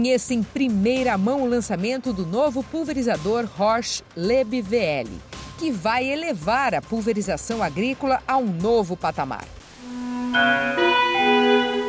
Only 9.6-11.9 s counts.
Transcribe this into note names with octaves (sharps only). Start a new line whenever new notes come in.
B3
C#3 F#6 G7
F4 B4
B3 G#4 G5